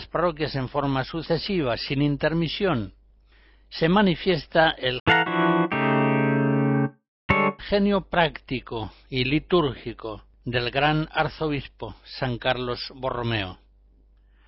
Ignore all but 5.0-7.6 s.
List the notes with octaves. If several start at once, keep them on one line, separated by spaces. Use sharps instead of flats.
E3 A4 F5 F#5 A#5
E3 F3 D4 E4 F#4
C#3 A3 D#4 G4
D3 G3 G#3 A4 C#5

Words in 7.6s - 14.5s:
genio práctico y litúrgico del gran arzobispo San Carlos Borromeo.